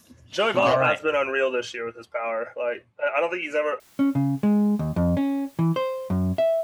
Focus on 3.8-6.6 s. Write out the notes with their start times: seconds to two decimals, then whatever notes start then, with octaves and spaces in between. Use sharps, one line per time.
3.99 C#4
4.15 C#3
4.43 G#3
4.79 D#2
4.96 F2
5.17 C#4
5.59 E3
5.76 C5
6.10 F#2
6.38 E5